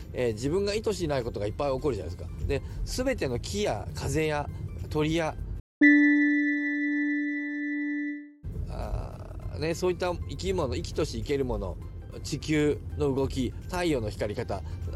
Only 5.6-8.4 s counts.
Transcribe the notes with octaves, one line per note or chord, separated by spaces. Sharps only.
D4 A6 B6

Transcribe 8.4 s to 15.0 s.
あね、そういった生き物、生きとし生けるもの、地球の動き、太陽の光り方、